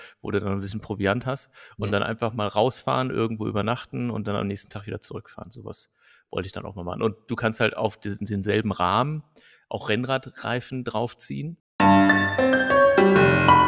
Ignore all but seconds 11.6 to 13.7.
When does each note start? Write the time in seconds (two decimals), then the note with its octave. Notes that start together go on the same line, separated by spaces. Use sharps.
11.80 G2
12.09 A6
12.38 C4
12.53 G6
12.70 C#5
12.98 G3
13.16 F1
13.48 B5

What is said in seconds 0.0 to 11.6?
wo du dann ein bisschen Proviant hast und mhm. dann einfach mal rausfahren, irgendwo übernachten und dann am nächsten Tag wieder zurückfahren. Sowas wollte ich dann auch mal machen. Und du kannst halt auf diesen, denselben Rahmen auch Rennradreifen draufziehen.